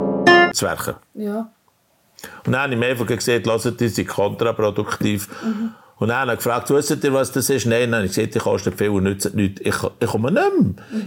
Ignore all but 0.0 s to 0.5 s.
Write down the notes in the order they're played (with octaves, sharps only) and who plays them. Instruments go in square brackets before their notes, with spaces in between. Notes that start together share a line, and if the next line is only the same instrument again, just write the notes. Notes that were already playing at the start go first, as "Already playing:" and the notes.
Already playing: [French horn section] F2 C#3 G3
[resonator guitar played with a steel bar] F4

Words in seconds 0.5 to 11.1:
Zwerge. Ja. Und dann habe ich mir einfach gesagt, hört, die sind kontraproduktiv. Mhm. Und dann habe ich gefragt, wisst ihr, was das ist? Nein, habe ich gesagt, ich kostet viel und nützt nichts. Ich, ich komme nicht mehr.